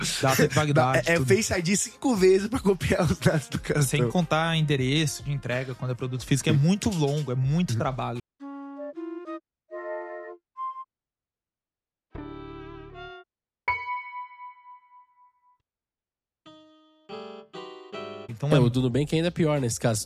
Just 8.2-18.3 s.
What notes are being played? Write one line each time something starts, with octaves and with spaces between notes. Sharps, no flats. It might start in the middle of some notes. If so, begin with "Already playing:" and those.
C#4
D5
E4 F4
E4 D#5
F4 A4 D#5
C6
D1 D4 E4 G4
F#4 F5
B5 C#7
D#4
G3 A3 G#4
D#4 F#4 G4 B4 A#5 C6
G#2 G3 F#4 E5 G5